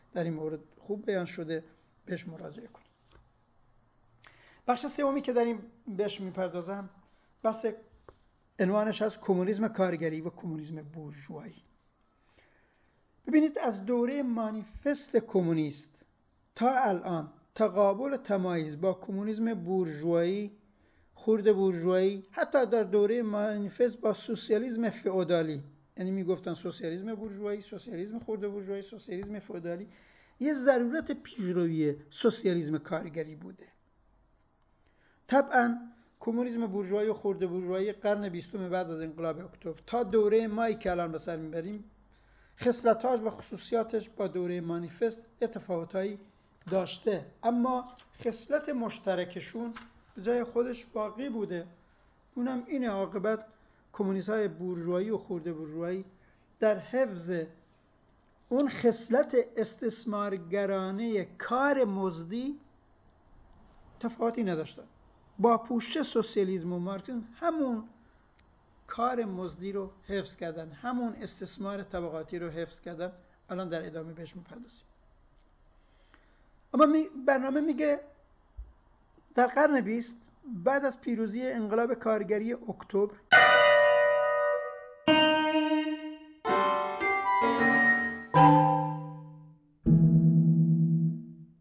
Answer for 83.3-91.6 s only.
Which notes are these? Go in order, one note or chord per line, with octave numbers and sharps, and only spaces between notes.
B4 D5 D#5 F5 F#5
D#4
G3 F#4 A4 C6
G4 C7
B5
A#3 C#4
D#2 D3 A#6
D#3 D4 C5 G5 A5 B5
D#3 E3 G#3 A#3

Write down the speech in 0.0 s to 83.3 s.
در این مورد خوب بیان شده. بهش مراجعه کنیم. بخش سومی که در این بهش می‌پردازم بحث عنوانش از کمونیسم کارگری و کمونیسم بورژوایی. ببینید از دوره مانیفست کمونیست تا الان تقابل تمایز با کمونیسم بورژوایی خورد بورژوایی حتی در دوره مانیفست با سوسیالیسم فئودالی. یعنی می‌گفتن سوسیالیسم بورژوایی سوسیالیسم خورد بورژوایی سوسیالیسم فئودالی. یه ضرورت پیشروی سوسیالیسم کارگری بوده. طبعا کمونیسم بورژوایی و خورده بورژوایی قرن بیستم بعد از انقلاب اکتبر. تا دوره مایی که الان به سر می‌بریم خصلتاش و خصوصیاتش با دوره مانیفست اتفاوتهایی داشته. اما خصلت مشترکشون جای خودش باقی بوده. اونم این عاقبت کمونیست های بورژوایی و خورده بورژوایی در حفظ اون خصلت استثمارگرانه کار مزدی تفاوتی نداشتن. با پوشش سوسیالیسم و مارکسیسم همون کار مزدی رو حفظ کردن همون استثمار طبقاتی رو حفظ کردن الان در ادامه بهش می‌پردازیم. اما برنامه میگه در قرن بیست بعد از پیروزی انقلاب کارگری اکتبر